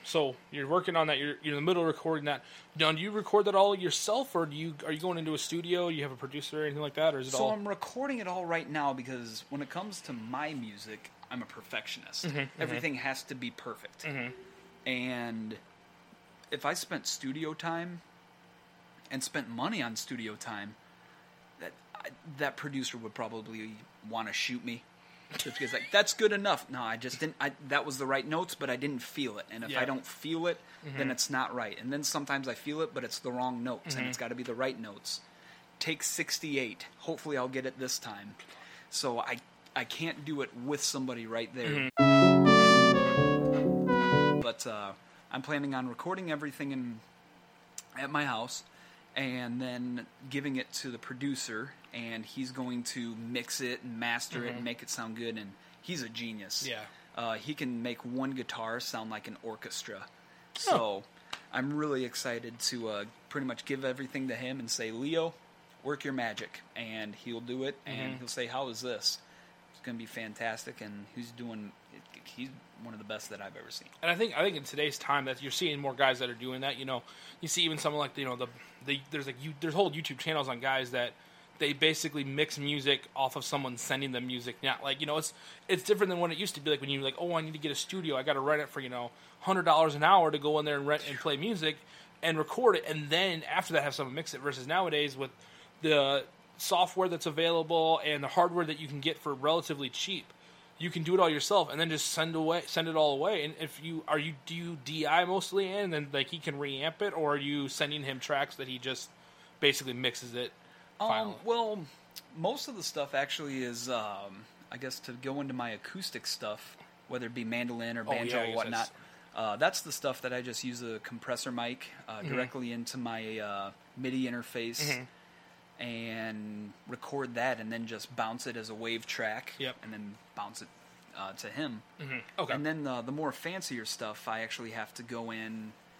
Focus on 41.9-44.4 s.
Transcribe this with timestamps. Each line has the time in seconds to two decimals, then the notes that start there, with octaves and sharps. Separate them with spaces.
41.98 C#3 E5
42.22 F#3
42.46 A3 D5
42.70 C3
42.93 C4 C#5
43.17 D3
43.41 C4
43.65 F#3
43.88 B3 B4
44.12 D3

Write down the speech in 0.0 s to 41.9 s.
So you're working on that. You're, you're in the middle of recording that. Now, do you record that all yourself, or do you are you going into a studio? You have a producer or anything like that, or is it So all? I'm recording it all right now because when it comes to my music, I'm a perfectionist. Everything has to be perfect. And if I spent studio time and spent money on studio time, that I, that producer would probably want to shoot me. Just because like that's good enough. No, I just didn't. I, that was the right notes, but I didn't feel it. And if Yeah. I don't feel it, then mm-hmm. it's not right. And then sometimes I feel it, but it's the wrong notes, and it's mm-hmm. got to be the right notes take 68. Hopefully, I'll get it this time. So I I can't do it with somebody right there, mm-hmm.